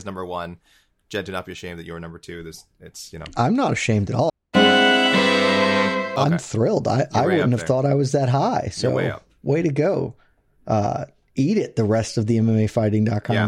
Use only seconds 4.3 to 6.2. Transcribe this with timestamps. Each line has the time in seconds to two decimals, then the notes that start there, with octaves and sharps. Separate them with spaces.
4.55 G#3 C4 D4 E4 E5 F#5
5.14 G3 B4 C5